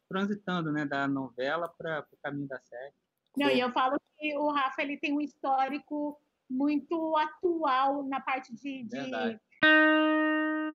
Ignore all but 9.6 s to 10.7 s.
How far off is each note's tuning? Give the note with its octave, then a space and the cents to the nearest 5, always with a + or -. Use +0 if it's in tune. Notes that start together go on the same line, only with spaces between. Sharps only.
D#4 -10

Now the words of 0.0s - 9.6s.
transitando, né, da novela para o caminho da série. Não, e eu falo que o Rafa ele tem um histórico muito atual na parte de, de